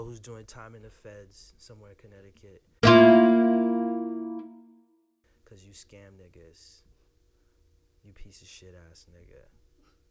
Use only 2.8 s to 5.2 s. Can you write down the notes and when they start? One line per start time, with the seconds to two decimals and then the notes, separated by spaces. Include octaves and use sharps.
2.83 A#3 E4 F4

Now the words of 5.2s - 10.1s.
because you scam niggas. You piece of shit ass nigga.